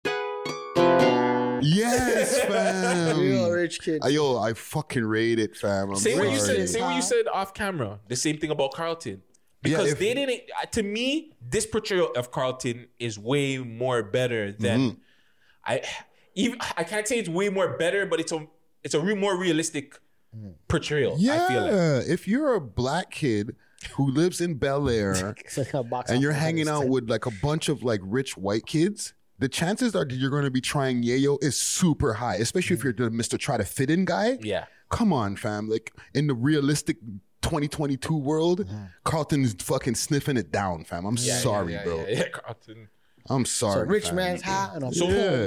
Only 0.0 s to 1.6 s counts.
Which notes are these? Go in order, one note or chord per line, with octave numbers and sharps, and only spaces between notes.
G#4 B4 F#5
C#6 D6
C3 F3 E4 B4
B2 D4 F5